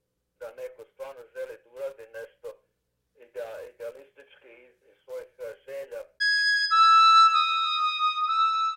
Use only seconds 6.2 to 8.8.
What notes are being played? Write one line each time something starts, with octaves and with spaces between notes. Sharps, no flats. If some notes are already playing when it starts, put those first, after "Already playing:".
Already playing: G#6
E6
D#6
E6